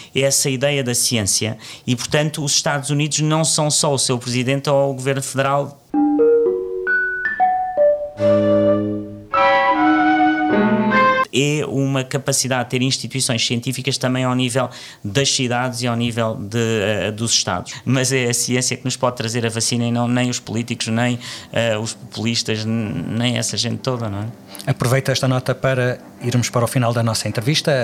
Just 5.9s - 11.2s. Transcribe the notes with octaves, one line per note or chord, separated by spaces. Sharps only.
D4
A#4
F#4
F#6
A6
F#5
D5
G#2 D5
C#5 G5 B5 E6
D#4 F#5
B2 G#3 A3
C5 G6 A6 C7